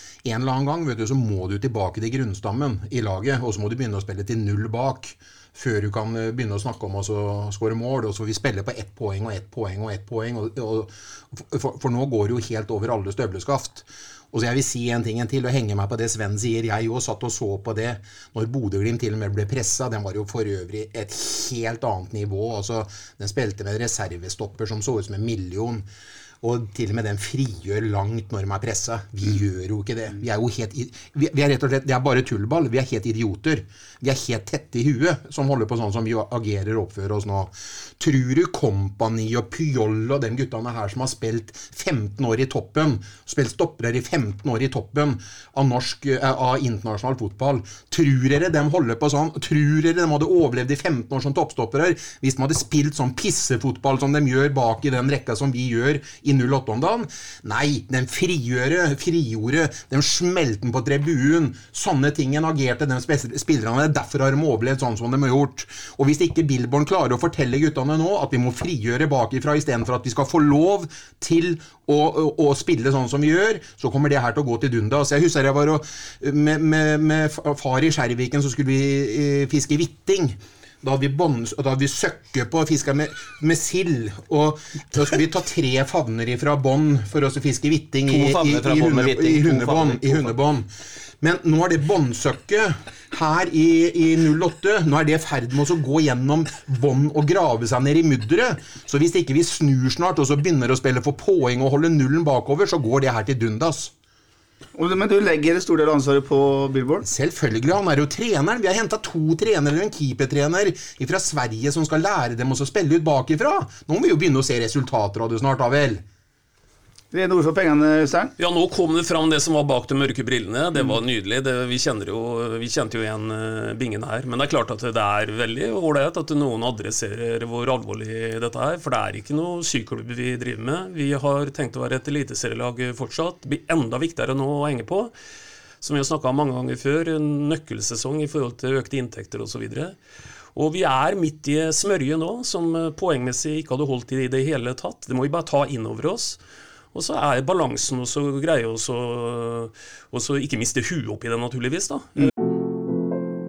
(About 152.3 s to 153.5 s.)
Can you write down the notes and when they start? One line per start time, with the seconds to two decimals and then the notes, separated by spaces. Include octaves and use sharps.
152.37 C3 F3 A3 F#4
152.87 C3 F3 A3 B4
153.11 C5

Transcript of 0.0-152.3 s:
En eller annen gang vet du, så må du tilbake til grunnstammen i laget, og så må du begynne å spille til null bak før du kan eh, begynne å snakke om å skåre mål. Og så får vi spille på ett poeng og ett poeng og ett poeng. Og, og, for, for, nå går det jo helt over alle støvleskaft. Og så jeg vil si en ting en til, og henge meg på det Sven sier. Jeg òg satt og så på det når Bodø-Glimt til og med ble pressa. Den var jo for øvrig et helt annet nivå. altså Den spilte med reservestopper som så ut som en million. Og til og med den frigjør langt når de er pressa. Vi mm. gjør jo ikke det. Vi er jo helt vi, er rett og slett, Det er bare tullball. Vi er helt idioter. Vi er helt tette i huet som holder på sånn som vi agerer og oppfører oss nå. Tror du Kompani og Pjoll og de guttene her som har spilt 15 år i toppen, spilt stoppere i 15 år i toppen av, norsk, eh, av internasjonal fotball, tror dere de holder på sånn? Tror dere de hadde overlevd i 15 år som toppstoppere hvis de hadde spilt sånn pissefotball som de gjør bak i den rekka som vi gjør? I 08 om dagen. Nei, den frigjøre, frigjorde, den smelten på tribunen. Sånne ting agerte de spillerne. Derfor har de overlevd sånn som de har gjort. Og hvis ikke Billborn klarer å fortelle guttene nå at vi må frigjøre bakifra istedenfor at vi skal få lov til å, å, å, spille sånn som vi gjør, så kommer det her til å gå til dundas. Jeg husker jeg var med, med, med far i Skjerviken, så skulle vi eh, fiske hvitting. Da hadde vi, bånd, da hadde vi søkke på og fiska med, med, sild. Og da skulle vi ta tre favner fra bånd for å fiske hvitting i, i, i, i hundebånd. Men nå er det båndsøkket her i, i 08 Nå er det i ferd med å gå gjennom bånd og grave seg ned i mudderet. Så hvis ikke vi snur snart og så begynner å spille for poeng og holde nullen bakover, så går det her til dundas. Men du legger en stor del av ansvaret på Billboard? Selvfølgelig. Han er jo treneren. Vi har henta to trenere, og en keepertrener fra Sverige som skal lære dem å spille ut bakifra. Nå må vi jo begynne å se resultater av det snart, da vel. Rene noe for pengene, Øystein? Ja, nå kom det fram det som var bak de mørke brillene. Det var nydelig. Det, vi, jo, vi, kjente jo igjen uh, bingen her. Men det er klart at det er veldig ålreit at noen adresserer hvor alvorlig dette er. For det er ikke noe syklubb vi driver med. Vi har tenkt å være et eliteserielag fortsatt. Det blir enda viktigere nå å henge på. Som vi har snakka om mange ganger før, en nøkkelsesong i forhold til økte inntekter osv. Og vi er midt i smørje nå, som poengmessig ikke hadde holdt i det hele tatt. Det må vi bare ta inn over oss. Og så er balansen også greie å ikke miste huet oppi det, naturligvis. da. Mm.